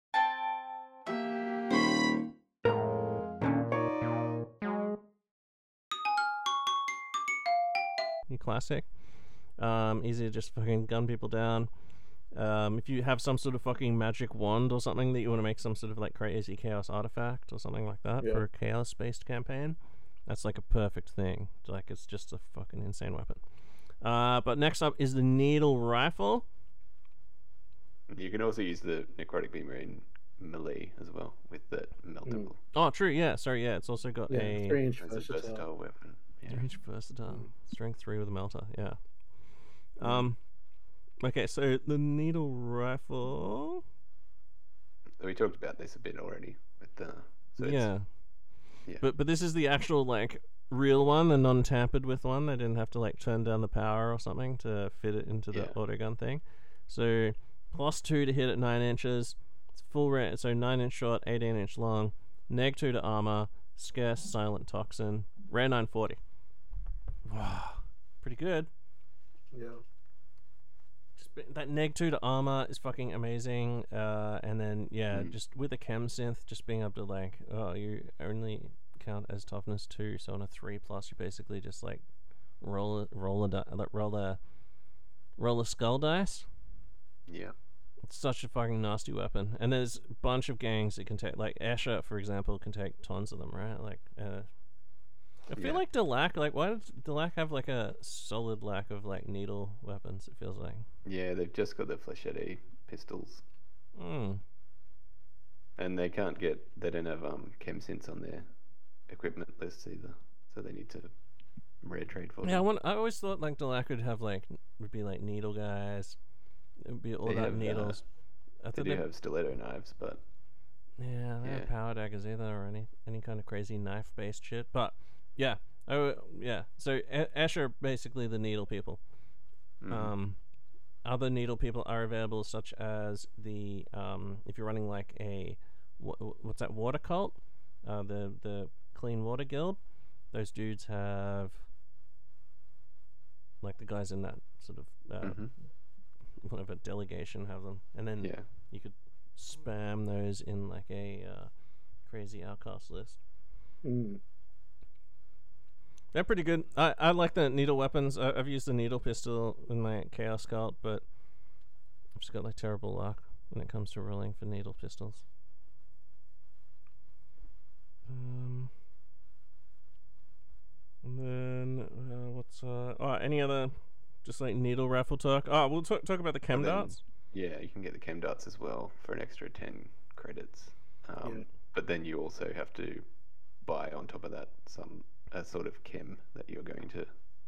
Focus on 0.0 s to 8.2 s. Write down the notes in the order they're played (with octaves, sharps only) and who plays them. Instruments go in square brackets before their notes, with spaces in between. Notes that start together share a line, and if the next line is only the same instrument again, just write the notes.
[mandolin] C4 G5 A5
[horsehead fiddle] A#3 G4 [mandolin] E5
[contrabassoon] D#1 [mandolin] C5 C#5 [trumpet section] B5
[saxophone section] F2 G#3 F5 [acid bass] A2 [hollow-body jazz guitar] A#4 A#5
[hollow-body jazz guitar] D#2 D3 C#4 [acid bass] A#2
[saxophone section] D#4 F4 D5 [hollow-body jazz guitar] C#5
[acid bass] A#2
[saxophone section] F#3 [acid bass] G#3
[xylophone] D#6
G#5
F6
C#6
C#6
C7
D6
C#7
F5
G5
E5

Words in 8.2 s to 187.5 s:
You classic. Um, easy to just fucking gun people down. Um, if you have some sort of fucking magic wand or something that you want to make some sort of like crazy chaos artifact or something like that Yeah. for a chaos-based campaign, that's like a perfect thing. Like it's just a fucking insane weapon. Uh, but next up is the needle rifle. You can also use the necrotic beamer in melee as well with that meltable. Oh, true. Yeah. Sorry. Yeah. It's also got Yeah, a three inch It's versatile. versatile weapon. Yeah. Range versatile. Strength three with a melter. Yeah. Um. Okay, so the needle rifle. We talked about this a bit already with the. So it's- yeah. Yeah. But but this is the actual like real one, the non-tampered with one. They didn't have to like turn down the power or something to fit it into the Yeah. autogun thing. So plus two to hit at nine inches. It's full range, so nine inch short, eighteen inch long. Neg two to armor. Scarce silent toxin. Rare nine forty. Wow, pretty good. Yeah. That neg two to armor is fucking amazing. Uh, and then yeah, Mm. just with the chem synth, just being able to like, oh, you only count as toughness two, so on a three plus, you basically just like roll a roll a di- roll a roll a skull dice. yeah. It's such a fucking nasty weapon, and there's a bunch of gangs that can take, like Escher, for example, can take tons of them, right? Like, uh, I feel Yeah. like Delaque, like, why does Delaque have like a solid lack of like needle weapons? It feels like. Yeah, they've just got the flechette pistols, Mm. and they can't get. They don't have um chem synths on their equipment lists either, so they need to rare trade for Yeah, I, want, I always thought like Delaque would have like would be like needle guys. It would be all They about have, uh, needles. I They do they have stiletto knives, but yeah, they don't have yeah. power daggers either or any any kind of crazy knife based shit. But yeah, oh yeah. So A- Escher are basically the needle people. mhm. Um, other needle people are available, such as the um, if you're running like a wha- what's that water cult, uh, the the clean water guild. Those dudes have like the guys in that sort of uh, Mhm. whatever delegation have them, and then yeah, you could spam those in like a uh, crazy outcast list. Mm. They're pretty good. I, I like the needle weapons. I, I've used the needle pistol in my chaos cult, but I've just got like terrible luck when it comes to rolling for needle pistols. Um, and then uh, what's uh oh any other just like needle rifle talk? Oh, we'll talk talk about the chem then- darts. yeah. You can get the chem darts as well for an extra ten credits. Um, Yeah. But then you also have to buy on top of that some a sort of chem that you're going to